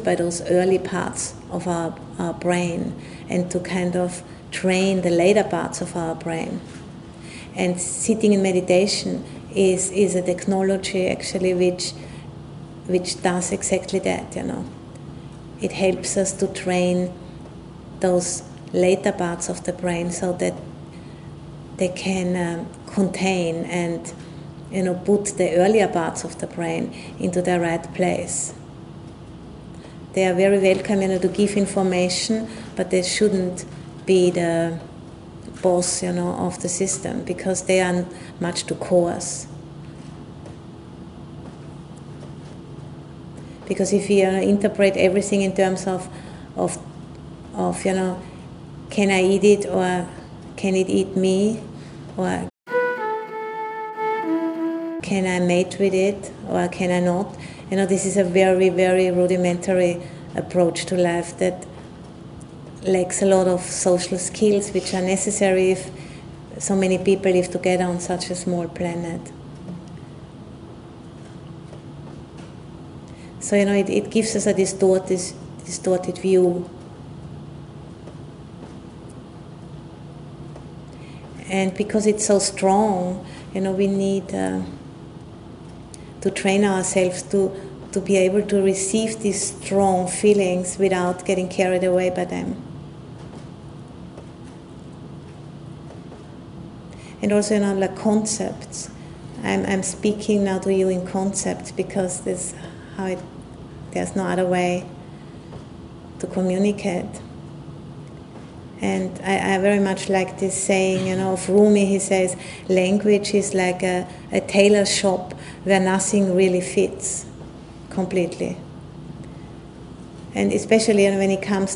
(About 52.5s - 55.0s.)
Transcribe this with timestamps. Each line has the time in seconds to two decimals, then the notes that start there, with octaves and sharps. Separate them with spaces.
52.68 B4
53.00 A4
53.32 A4
53.95 A4
54.26 E4
54.59 E4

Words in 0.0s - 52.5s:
by those early parts of our, our brain and to kind of train the later parts of our brain. And sitting in meditation is, is a technology actually which which does exactly that, you know. It helps us to train those later parts of the brain so that they can um, contain and you know put the earlier parts of the brain into their right place. They are very welcome, you know, to give information, but they shouldn't be the boss, you know, of the system because they are much too coarse. Because if you uh, interpret everything in terms of, of, of, you know, can I eat it or can it eat me or